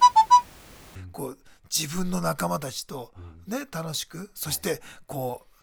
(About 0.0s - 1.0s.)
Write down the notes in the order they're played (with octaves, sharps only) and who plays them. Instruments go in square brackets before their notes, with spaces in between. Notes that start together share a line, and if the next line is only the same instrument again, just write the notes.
[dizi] B5
A5
B5